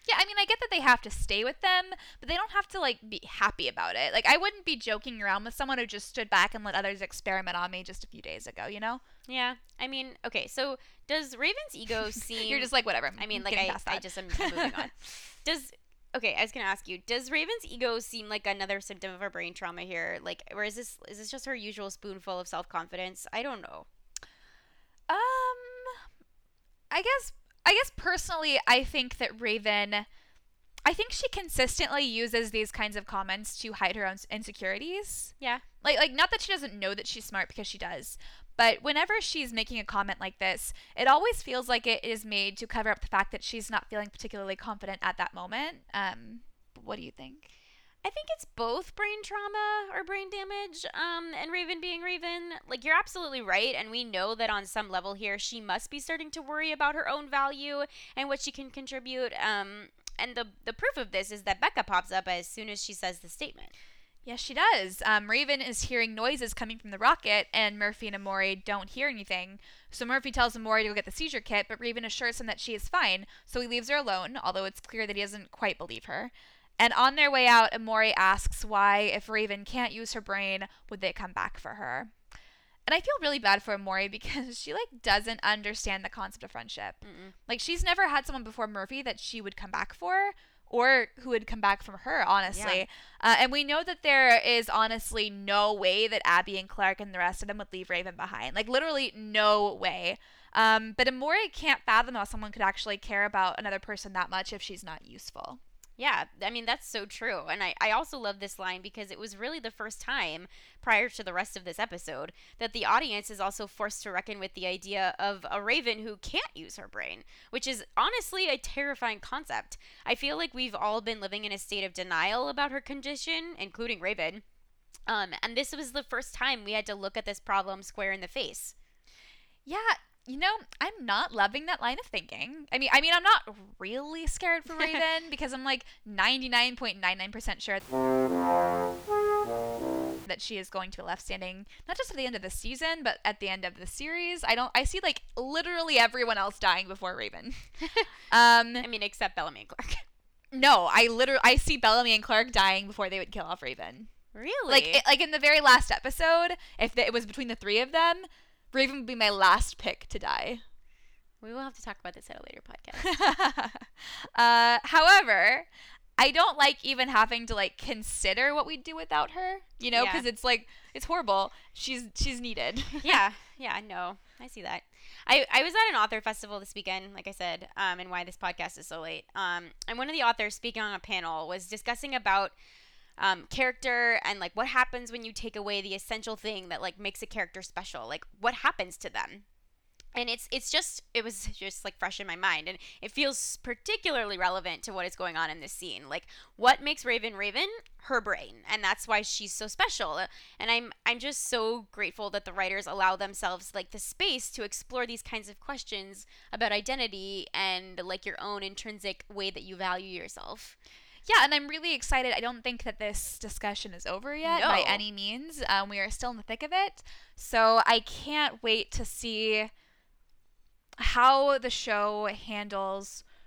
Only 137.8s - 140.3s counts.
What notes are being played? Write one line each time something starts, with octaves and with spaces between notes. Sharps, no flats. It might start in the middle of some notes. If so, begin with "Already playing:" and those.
C3
F2
G#4
A#2
C2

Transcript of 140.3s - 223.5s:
that she is going to be left standing not just at the end of the season, but at the end of the series. I don't I see like literally everyone else dying before Raven. um I mean, except Bellamy and Clarke. No, I literally I see Bellamy and Clarke dying before they would kill off Raven. Really? Like it, like in the very last episode, if the, it was between the three of them, Raven would be my last pick to die. We will have to talk about this at a later podcast. uh, however, I don't like even having to like consider what we'd do without her, you know, Yeah. because it's like it's horrible. She's she's needed. yeah, yeah, no, I see that. I, I was at an author festival this weekend, like I said, um, and why this podcast is so late. Um, and one of the authors speaking on a panel was discussing about um, character and like what happens when you take away the essential thing that like makes a character special. Like what happens to them? And it's it's just it was just like fresh in my mind. And it feels particularly relevant to what is going on in this scene. Like what makes raven raven? Her brain. And that's why she's so special. And i'm i'm just so grateful that the writers allow themselves like the space to explore these kinds of questions about identity and like your own intrinsic way that you value yourself. Yeah, and I'm really excited. I don't think that this discussion is over yet by any means. Um, we are still in the thick of it. So I can't wait to see how the show handles